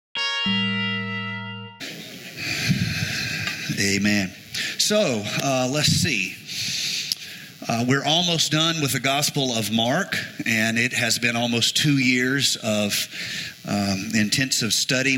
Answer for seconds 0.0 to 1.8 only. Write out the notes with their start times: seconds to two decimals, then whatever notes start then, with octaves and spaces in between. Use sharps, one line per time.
0.17 A#4 C#5
0.46 A2 G3 E5